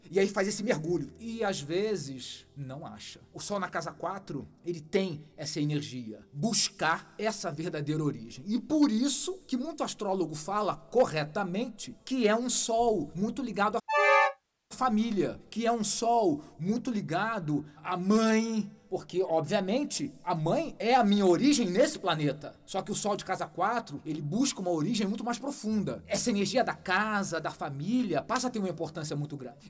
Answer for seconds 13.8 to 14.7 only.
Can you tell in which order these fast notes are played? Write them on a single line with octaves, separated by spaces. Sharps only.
A5 D5 G#4 G5 C#5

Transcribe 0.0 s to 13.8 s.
E aí faz esse mergulho. E às vezes não acha. O sol na casa 4, ele tem essa energia, buscar essa verdadeira origem. E por isso que muito astrólogo fala corretamente que é um sol muito ligado à